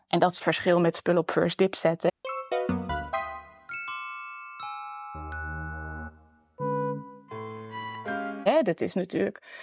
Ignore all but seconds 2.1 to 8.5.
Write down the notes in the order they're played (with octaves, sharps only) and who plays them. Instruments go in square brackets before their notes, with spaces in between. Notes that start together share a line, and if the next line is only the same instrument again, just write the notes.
[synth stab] C5 C#6 E6
F#4 B4 D#5 F5
F#2 F#3 A#3 B3
G1 D2 F5 B5 F#6
E5 G5 C6 D#6 B6
[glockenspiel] F6 C#7 E7
C6 D6
G#5 E6
[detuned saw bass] D#2
[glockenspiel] F#6
[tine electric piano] D3 G#3 C#4 [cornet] B4
[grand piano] A2 [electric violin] C6
[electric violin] B5
[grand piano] G#3 G6 [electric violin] C#4 G4 [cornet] F5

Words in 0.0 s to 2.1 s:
En dat is het verschil met spullen op first dip zetten.